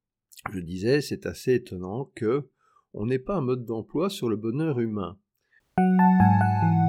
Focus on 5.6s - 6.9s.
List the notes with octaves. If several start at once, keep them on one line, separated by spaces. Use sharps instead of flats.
F#3 F#5
A5
G#2 G#5
F#5
E3